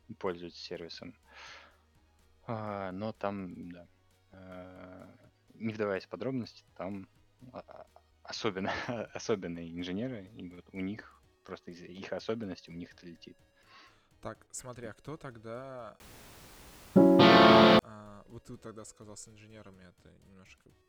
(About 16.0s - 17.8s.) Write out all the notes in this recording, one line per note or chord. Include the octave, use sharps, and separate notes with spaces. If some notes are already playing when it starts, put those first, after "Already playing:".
F#3 C#4 E4
F3 A3